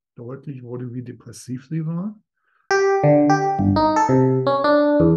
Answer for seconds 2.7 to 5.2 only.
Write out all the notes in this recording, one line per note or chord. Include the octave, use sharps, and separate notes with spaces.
G4
D3
G4
G1
D#4
A4
C3
C#4
D4
E2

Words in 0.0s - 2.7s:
deutlich wurde, wie depressiv sie war.